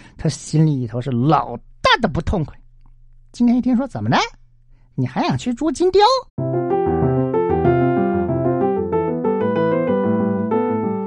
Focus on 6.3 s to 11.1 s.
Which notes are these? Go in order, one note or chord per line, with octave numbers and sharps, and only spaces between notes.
C3 E4
C4 F4
F3 G4
E2
C3
C4
F3 A4
E2 G4
C3 F4
C4
G3
F2
C3 E4
C4 F4
G3 G4
F2 A4
E3 A4
B3
G3 A4
A2 B4
E3 B4
B3 C5
G3 B4
A2
G3
A2
B3 A4
A2
G3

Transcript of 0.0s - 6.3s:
他心里头是老大的不痛快。今天一听说怎么的，你还想去捉金雕？